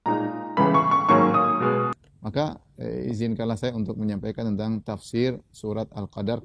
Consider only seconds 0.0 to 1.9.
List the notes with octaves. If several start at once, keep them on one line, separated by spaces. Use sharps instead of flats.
A#2 G#3 D#4 A#5
C#2 C#3 E3 B3 B5
C#6
C#6
G#2 D#3 F#3 A#3 C#4 C#6
D#6
B2 G#3 B3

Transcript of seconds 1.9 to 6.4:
Maka eh, izinkanlah saya untuk menyampaikan tentang tafsir surat Al-Qadar